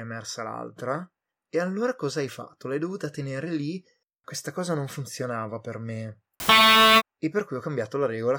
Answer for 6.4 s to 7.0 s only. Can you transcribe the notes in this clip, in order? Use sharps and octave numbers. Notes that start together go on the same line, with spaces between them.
A3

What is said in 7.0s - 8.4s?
E per cui ho cambiato la regola